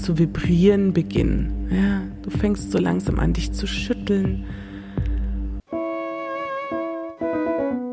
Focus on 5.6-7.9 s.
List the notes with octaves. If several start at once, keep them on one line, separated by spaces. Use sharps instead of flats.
E4 C#5
E4
E4 B4
D#4
E4
C#4
B3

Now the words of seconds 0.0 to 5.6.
zu vibrieren beginnen. Ja, du fängst so langsam an, dich zu schütteln,